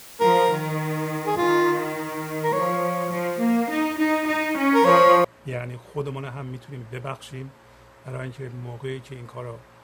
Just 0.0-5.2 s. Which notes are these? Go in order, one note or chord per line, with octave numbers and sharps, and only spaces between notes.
F3 A#4
D#3
G#4
D#3 F4
A#4
F3 C#5
F3
A#3
D#4
D#4
D#4
C#4
A#4
F3 C#5